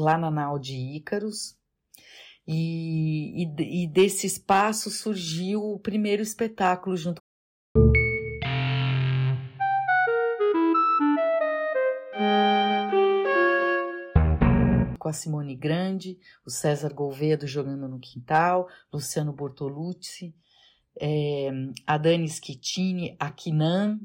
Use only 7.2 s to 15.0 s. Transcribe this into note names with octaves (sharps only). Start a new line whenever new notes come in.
D2 A#2 A4
C#7
C3 F5
G5
F#5
A#4
G#4
E4
E6
D4
E5
D#5
C5
G#3 G5
G4
F4 C#5
D#2
E1 C2 F#3 A#3